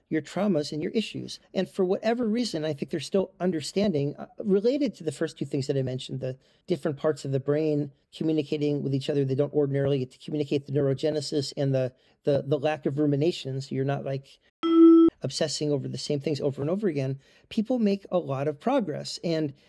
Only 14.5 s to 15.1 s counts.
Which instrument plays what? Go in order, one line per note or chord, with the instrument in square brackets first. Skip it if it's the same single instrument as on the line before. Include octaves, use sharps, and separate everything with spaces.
[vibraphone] E4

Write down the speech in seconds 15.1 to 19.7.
obsessing over the same things over and over again. People make a lot of progress. And,